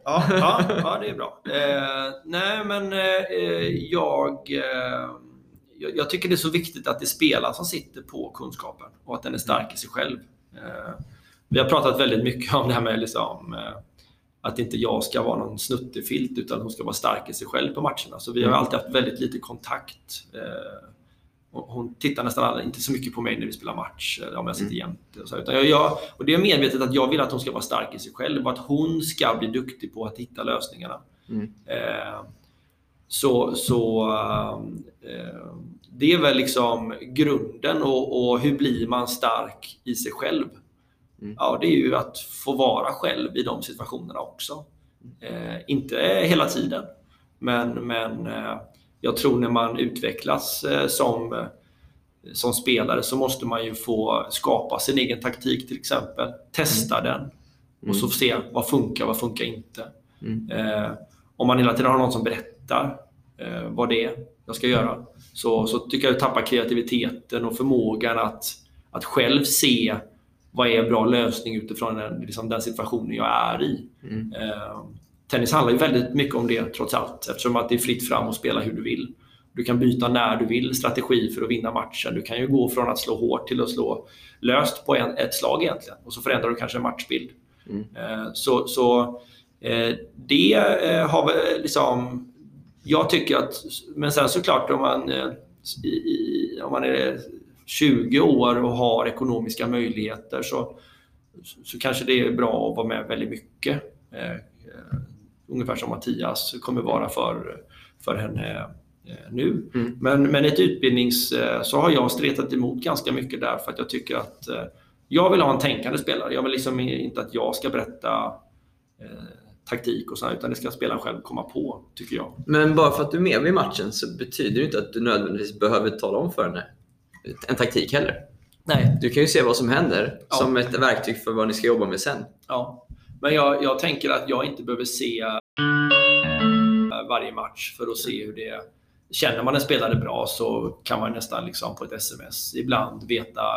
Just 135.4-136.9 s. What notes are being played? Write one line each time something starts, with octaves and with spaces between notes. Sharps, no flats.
D3
C#5
D#2
A3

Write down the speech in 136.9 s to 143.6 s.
varje match för att se hur det Känner man en spelare bra så kan man nästan liksom på ett sms ibland veta